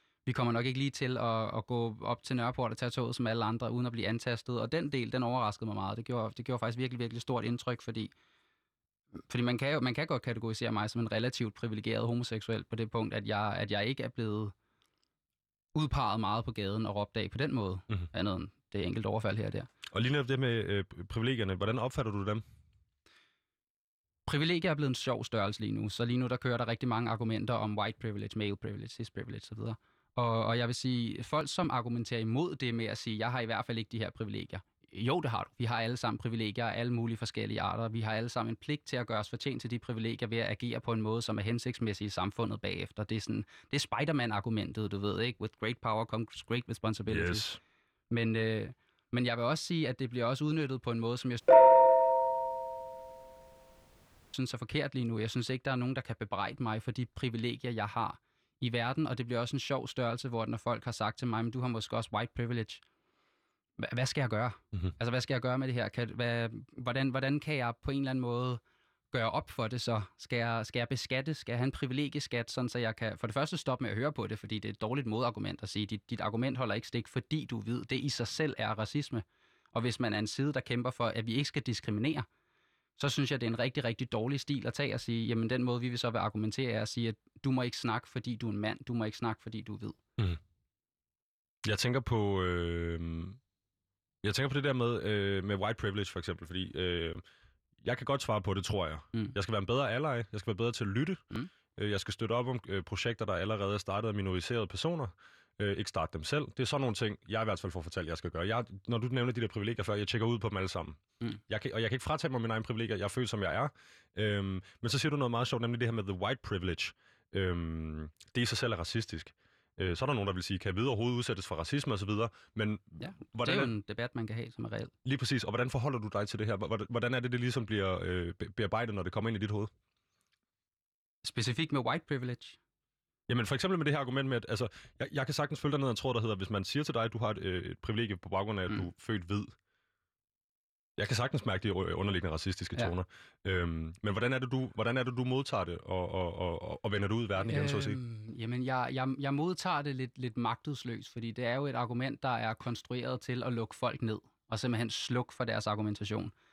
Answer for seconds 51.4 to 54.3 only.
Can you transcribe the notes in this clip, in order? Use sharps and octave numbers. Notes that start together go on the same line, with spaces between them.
C5 E5 A#5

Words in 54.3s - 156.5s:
synes er forkert lige nu. Jeg synes ikke, der er nogen, der kan bebrejde mig for de privilegier, jeg har i verden, og det bliver også en sjov størrelse, hvor når folk har sagt til mig, men du har måske også white privilege. Hva- Hvad skal jeg gøre? Mhm. Altså, hvad skal jeg gøre med det her? Kan, hvad, hvordan, hvordan kan jeg på en eller anden måde gøre op for det så? Skal jeg, skal jeg beskatte? Skal jeg have en privilegieskat, sådan så jeg kan for det første stoppe med at høre på det, fordi det er et dårligt modargument at sige, dit, dit argument holder ikke stik, fordi du ved, det i sig selv er racisme. Og hvis man er en side, der kæmper for, at vi ikke skal diskriminere, så synes jeg, det er en rigtig, rigtig dårlig stil at tage og sige, jamen den måde, vi vil så vil argumentere, er at sige, at du må ikke snakke, fordi du er en mand, du må ikke snakke, fordi du er hvid. Jeg tænker på... Øh, jeg tænker på det der med, øh, med white privilege, for eksempel, fordi... Øh, jeg kan godt svare på det, tror jeg. Mm. Jeg skal være en bedre ally. Jeg skal være bedre til at lytte. Mm. Øh, Jeg skal støtte op om øh, projekter, der allerede er startet af minoriserede personer. Øh, ikke starte dem selv. Det er sådan nogle ting, jeg i hvert fald får fortalt, jeg skal gøre. Jeg, når du nævner de der privilegier før, jeg tjekker ud på dem alle sammen. Mm. Jeg kan, og jeg kan ikke fratage mig mine egne privilegier. Jeg er født, som jeg er. Øhm, men så siger du noget meget sjovt, nemlig det her med the white privilege. Øhm, det i sig selv er racistisk. Øh, så er der nogen, der vil sige, kan hvide overhovedet udsættes for racisme osv., men Ja, hvordan det er jo en debat, man kan have, som er reelt. lige præcis, og hvordan forholder du dig til det her? Hvordan- er det, det ligesom bliver øh, be- bearbejdet, når det kommer ind i dit hoved? Specifikt med white privilege. Jamen for eksempel med det her argument med, at altså, jeg, jeg kan sagtens følge dig ned en tråd, der hedder, hvis man siger til dig, at du har et, øh, et privilegie på baggrund af, at Mm. du er født hvid. Jeg kan sagtens mærke de underliggende racistiske Ja. toner. Øhm, men hvordan er, det, du, hvordan er det, du modtager det og, og, og, og, vender det ud i verden igen, så at sige? Øhm, Jamen, jeg, jeg, jeg modtager det lidt, lidt magtesløst, fordi det er jo et argument, der er konstrueret til at lukke folk ned, og simpelthen slukke for deres argumentation.